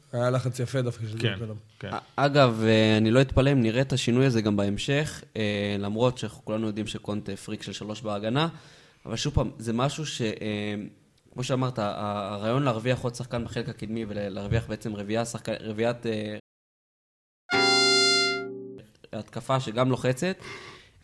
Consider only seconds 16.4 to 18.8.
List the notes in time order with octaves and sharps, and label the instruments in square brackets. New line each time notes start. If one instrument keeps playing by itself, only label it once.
[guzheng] B2 G3 C#4 [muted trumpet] F5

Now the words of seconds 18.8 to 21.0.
התקפה שגם לוחצת, אה,